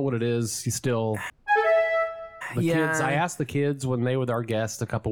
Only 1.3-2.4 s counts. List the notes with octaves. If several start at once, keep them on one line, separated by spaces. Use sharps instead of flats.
G#5
A4
E5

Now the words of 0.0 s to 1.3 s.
what it is. He's still